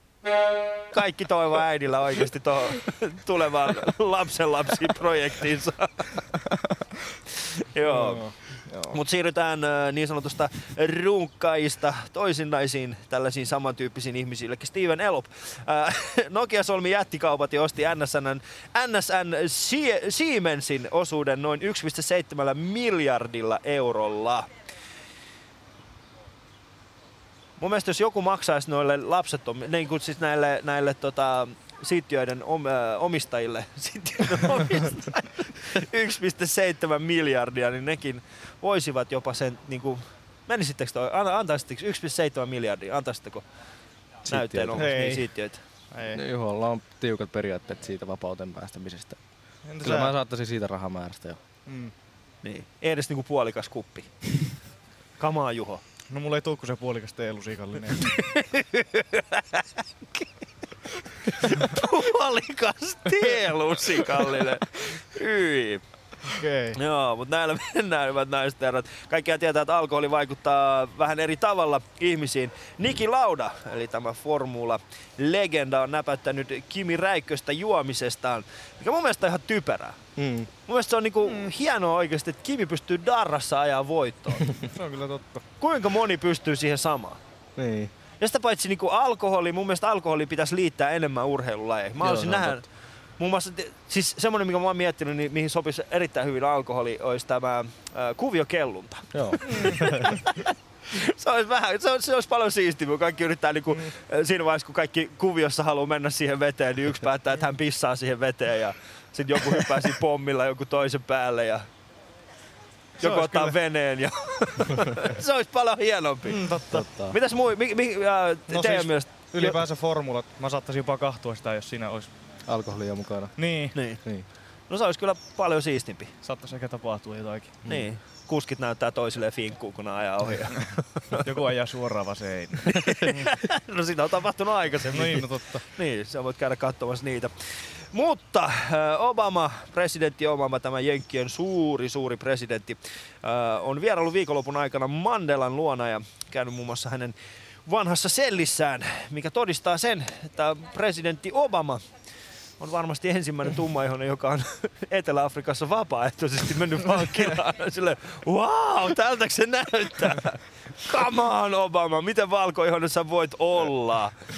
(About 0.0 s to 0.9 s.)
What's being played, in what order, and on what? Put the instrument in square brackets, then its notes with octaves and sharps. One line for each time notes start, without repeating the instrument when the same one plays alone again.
[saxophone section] G#3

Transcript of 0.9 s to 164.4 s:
kaikki toivo äidillä oikeasti tuohon tulevaan lapsenlapsi-projektiinsa. Joo. Mutta siirrytään niin sanotusta runkkaista toisinnaisiin tällaisiin samantyyppisiin ihmisiin. Eli Steven Elop. Nokia solmi jättikaupat ja osti NSN, NSN Sie- Siemensin osuuden noin 1,7 miljardilla eurolla. Mun mielestä jos joku maksaisi noille lapsettomille, niin kuin siis näille, näille tota, siittiöiden om, ö, omistajille, siittiöiden omistajille 1,7 miljardia, niin nekin voisivat jopa sen, niin kuin, menisittekö toi, an- antaisitteko 1,7 miljardia, antaisitteko näytteen omasta Ei. niin siittiöitä? Ei. Juholla on tiukat periaatteet siitä vapauteen päästämisestä. Entä Kyllä sä? mä saattaisin siitä rahamäärästä jo. Mm. Niin. Ei edes niinku puolikas kuppi. Kamaa Juho. No mulla ei tuu kuin se puolikas teelusikallinen. Puolikas tielusikallinen. Hyi. Okay. Joo, mutta näillä mennään, hyvät naiset ja herrat. Kaikkia tietää, että alkoholi vaikuttaa vähän eri tavalla ihmisiin. Niki Lauda, eli tämä formula-legenda, on näpättänyt Kimi Räikköstä juomisestaan, mikä mun mielestä on ihan typerää. Mm. Mun mielestä se on niinku mm. hienoa oikeasti, että Kimi pystyy darrassa ajaa voittoon. Se on kyllä totta. Kuinka moni pystyy siihen samaan? Niin. Ja sitä paitsi niinku alkoholi, mun mielestä alkoholi pitäisi liittää enemmän urheilulajeihin. Mä on nähdä, muun muassa, siis semmonen, mikä mä oon miettinyt, niin mihin sopisi erittäin hyvin alkoholi, olisi tämä äh, kuviokellunta. Joo. Se olisi, vähän, se olisi, se olisi paljon siistiä, kun kaikki yrittää niinku, mm. siinä vaiheessa, kun kaikki kuviossa haluaa mennä siihen veteen, niin yksi päättää, että hän pissaa siihen veteen ja sitten joku hyppää siinä pommilla joku toisen päälle ja joku ottaa kyllä- veneen ja se olisi paljon hienompi. Mm, totta. Totta. Mitäs muu, mi, mi, äh, No teidän siis- mielestä? Ylipäänsä formulat. Mä saattaisin jopa kahtua sitä, jos siinä olisi. Alkoholia mukana. Niin. Niin. Niin. No se olisi kyllä paljon siistimpi. Saattaisi ehkä tapahtua jotakin. Mm. Niin. Kuskit näyttää toisilleen finkkuun, kun ne ajaa ohi. Joku ajaa suoraan vasein. no sitä on tapahtunut aikaisemmin. niin, no totta. Niin, sä voit käydä katsomassa niitä. Mutta äh, Obama, presidentti Obama, tämä Jenkkien suuri, suuri presidentti, äh, on vierailu viikonlopun aikana Mandelan luona ja käynyt muun muassa hänen vanhassa sellissään, mikä todistaa sen, että presidentti Obama on varmasti ensimmäinen tummaihoinen, joka on Etelä-Afrikassa vapaaehtoisesti mennyt vankilaan. Silleen, wow, tältäkö se näyttää? Come on Obama, miten valkoihoinen sä voit olla?